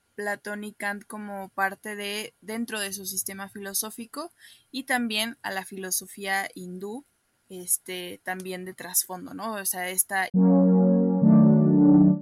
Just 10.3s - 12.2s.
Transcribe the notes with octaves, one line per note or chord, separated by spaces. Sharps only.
F#3 A#3 C#4
D#3 F#3 A3 D4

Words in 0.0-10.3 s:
Platón y Kant como parte de dentro de su sistema filosófico y también a la filosofía hindú este, también de trasfondo, ¿no? O sea, esta